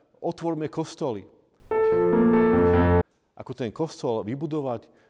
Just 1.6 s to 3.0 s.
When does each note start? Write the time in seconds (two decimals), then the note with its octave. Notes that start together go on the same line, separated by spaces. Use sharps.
1.71 A4
1.92 F3
2.13 A#3
2.33 A4
2.53 F2
2.73 F2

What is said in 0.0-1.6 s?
otvorme kostoly,